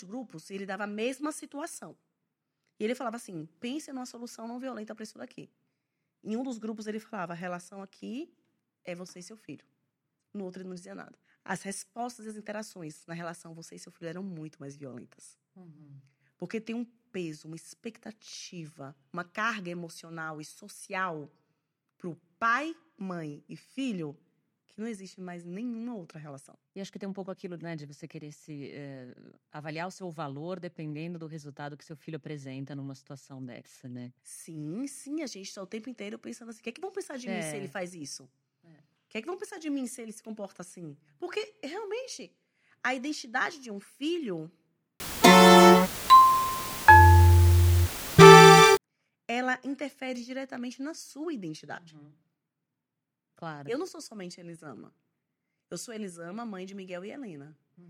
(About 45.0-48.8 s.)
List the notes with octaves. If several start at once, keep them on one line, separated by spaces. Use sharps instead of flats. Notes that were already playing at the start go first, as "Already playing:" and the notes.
F#3 F4 A4 F5 A#5
C6
F2
E3 G4 A4 D6